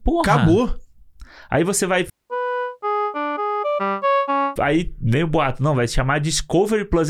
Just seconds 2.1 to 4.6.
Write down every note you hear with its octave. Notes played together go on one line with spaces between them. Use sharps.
B4
G#4
D4
G#4
D5
G3
C#5
C#4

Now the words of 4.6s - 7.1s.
Aí vem o boato. Não, vai se chamar Discovery Plus.